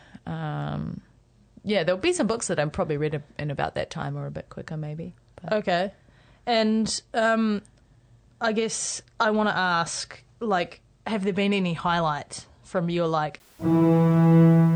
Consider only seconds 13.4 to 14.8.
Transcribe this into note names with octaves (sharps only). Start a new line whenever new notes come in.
E3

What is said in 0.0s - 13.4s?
um, yeah, there'll be some books that I'm probably read in about that time or a bit quicker, maybe. But, Okay. And um, I guess I want to ask, like, have there been any highlights from your like